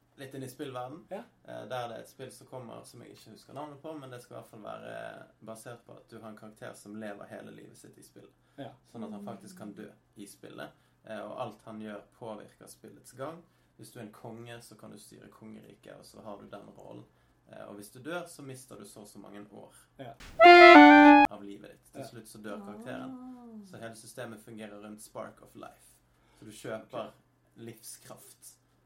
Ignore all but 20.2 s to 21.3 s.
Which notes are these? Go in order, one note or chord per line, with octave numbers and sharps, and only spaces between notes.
E5
F4 F5
E5
D4 F#5
G5
G#5